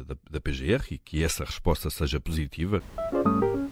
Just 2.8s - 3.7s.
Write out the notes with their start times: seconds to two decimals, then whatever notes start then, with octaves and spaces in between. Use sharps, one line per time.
2.98 E5
3.12 C#4 F4 G#4 C5 D5
3.25 G2 G3 A3 C#4 D#6
3.42 G#2 G4 A#4
3.54 C#4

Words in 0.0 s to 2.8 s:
da, da, PGR e que essa resposta seja positiva,